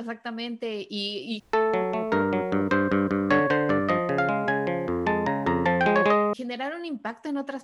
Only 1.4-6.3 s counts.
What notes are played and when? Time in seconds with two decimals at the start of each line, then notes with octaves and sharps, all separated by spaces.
1.53 A3 A4
1.74 F#3
1.93 A3
2.12 G2 A#4
2.33 F#3
2.52 G2
2.71 G2 C5
2.92 G2
3.11 G2
3.31 D3 C#5
3.50 D3 C5
3.69 G2 D5
3.89 F3 D#5
4.09 C#3
4.18 F5
4.29 G#3
4.48 C#3 G#5
4.67 F3
4.88 F2
5.07 G#3 A5
5.26 C#3 A#5
5.46 F2 A#5
5.66 F3 A5
5.81 G5
5.86 G#3
5.96 C#5
6.06 G#3 D#5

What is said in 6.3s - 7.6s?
generar un impacto en otras